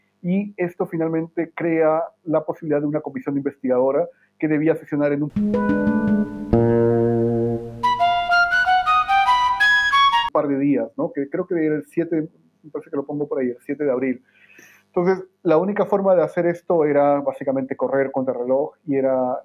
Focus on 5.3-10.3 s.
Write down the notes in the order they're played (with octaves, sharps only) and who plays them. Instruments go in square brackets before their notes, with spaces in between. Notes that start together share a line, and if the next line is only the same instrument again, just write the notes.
[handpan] G#3
B4
D4
A3
G#3
[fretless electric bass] A#2
[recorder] B5
F5
F6
F#6
F#5
D#6
G5
B5
G#6
C#6
A#5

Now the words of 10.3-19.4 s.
par de días, ¿no? que creo que era el 7, me que lo pongo por ahí, el 7 de abril. Entonces, la única forma de hacer esto era básicamente correr contra el reloj y era